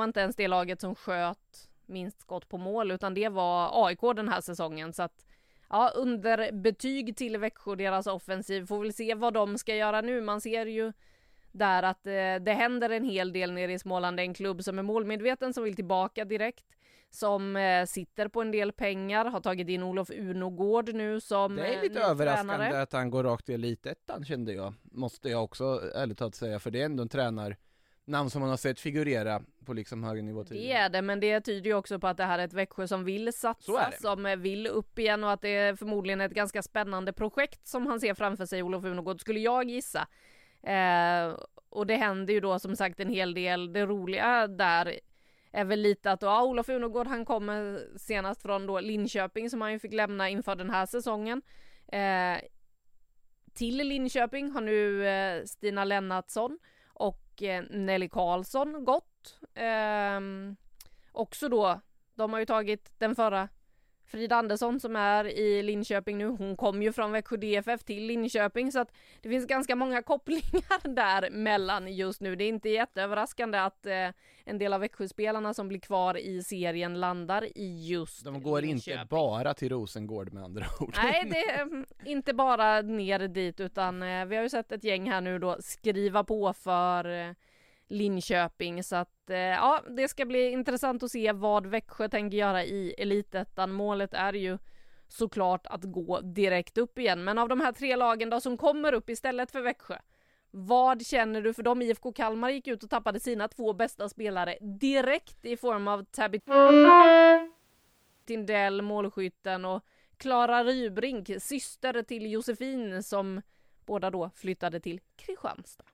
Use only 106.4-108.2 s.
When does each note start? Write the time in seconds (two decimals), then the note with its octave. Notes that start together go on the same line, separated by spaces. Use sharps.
106.50 C#4
106.67 D4
106.84 F4
107.00 E4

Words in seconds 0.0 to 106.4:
var inte ens det laget som sköt minst skott på mål utan det var AIK den här säsongen. Så att ja, under betyg till Växjö deras offensiv. Får väl se vad de ska göra nu. Man ser ju där att eh, det händer en hel del nere i Småland. Det är en klubb som är målmedveten, som vill tillbaka direkt, som eh, sitter på en del pengar, har tagit in Olof Unogård nu som Det är eh, lite överraskande tränare. att han går rakt i elitettan kände jag, måste jag också ärligt talat säga, för det är ändå en tränare namn som man har sett figurera på liksom högre nivå tidigare. Det är det, men det tyder ju också på att det här är ett Växjö som vill satsa, som eh, vill upp igen och att det är förmodligen ett ganska spännande projekt som han ser framför sig, Olof Unogård, skulle jag gissa. Eh, och det händer ju då som sagt en hel del. Det roliga där är väl lite att ja, Olof Unogård han kommer senast från då Linköping som han ju fick lämna inför den här säsongen. Eh, till Linköping har nu eh, Stina Lennartsson och eh, Nelly Karlsson gått. Eh, också då, de har ju tagit den förra Frida Andersson som är i Linköping nu, hon kom ju från Växjö DFF till Linköping så att det finns ganska många kopplingar där mellan just nu. Det är inte jätteöverraskande att eh, en del av Växjöspelarna som blir kvar i serien landar i just De går Linköping. inte bara till Rosengård med andra ord. Nej, det är mm, inte bara ner dit utan eh, vi har ju sett ett gäng här nu då skriva på för eh, Linköping så att eh, ja, det ska bli intressant att se vad Växjö tänker göra i elitettan. Målet är ju såklart att gå direkt upp igen, men av de här tre lagen då som kommer upp istället för Växjö, vad känner du för dem? IFK Kalmar gick ut och tappade sina två bästa spelare direkt i form av Tabby